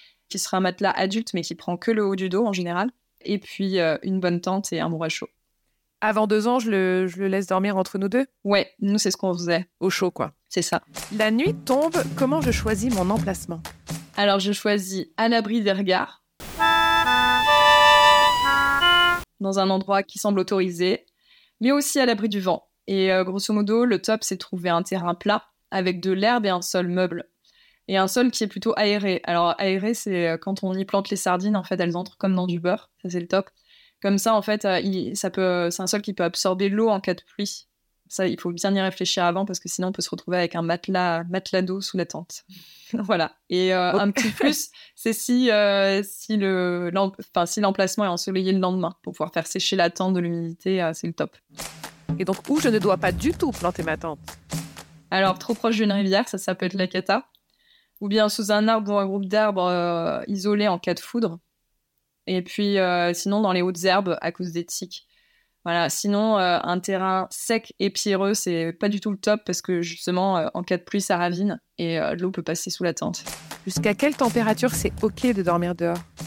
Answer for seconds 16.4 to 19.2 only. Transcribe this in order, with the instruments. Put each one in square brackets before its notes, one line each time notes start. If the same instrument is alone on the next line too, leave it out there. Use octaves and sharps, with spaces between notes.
[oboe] E4 [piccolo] A5
[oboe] B3 [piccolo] A5
[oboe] D5 [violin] B5
[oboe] C#4
[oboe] F4 [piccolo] F#7